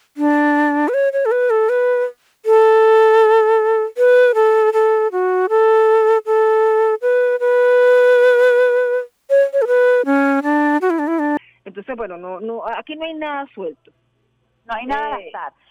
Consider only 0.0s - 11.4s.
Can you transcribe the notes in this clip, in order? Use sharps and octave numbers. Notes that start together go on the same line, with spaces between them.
D4
B4
C#5
C#5
A4
B4
A4
B4
A4
B4
A4
A4
F#4
A4
A4
B4
B4
C#5
C#5
A4
B4
C#4
D4
F#4
E4
D4
E4
D4